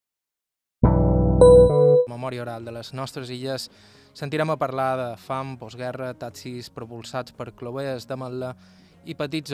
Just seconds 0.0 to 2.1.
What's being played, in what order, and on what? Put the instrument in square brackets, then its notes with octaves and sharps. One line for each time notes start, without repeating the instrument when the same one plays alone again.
[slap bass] B1 G2 E3
[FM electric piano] B4
[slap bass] D3